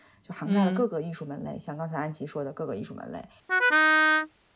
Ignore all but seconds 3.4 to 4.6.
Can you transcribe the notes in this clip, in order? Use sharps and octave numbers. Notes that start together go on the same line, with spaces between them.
F#4
B4
D#4